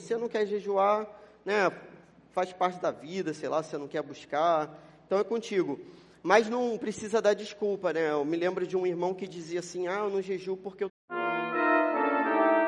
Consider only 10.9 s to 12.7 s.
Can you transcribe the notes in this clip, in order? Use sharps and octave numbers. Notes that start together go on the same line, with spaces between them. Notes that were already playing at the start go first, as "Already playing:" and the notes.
E2 A#3 F4
D#4 F4 A#4 B4 D#5 E5
A#3 C#4 D4 A4
A3 D#4 E4 G4